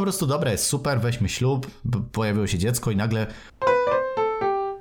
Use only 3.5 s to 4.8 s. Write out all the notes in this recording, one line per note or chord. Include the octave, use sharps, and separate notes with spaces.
C5
B4
D5
C5
A4
G4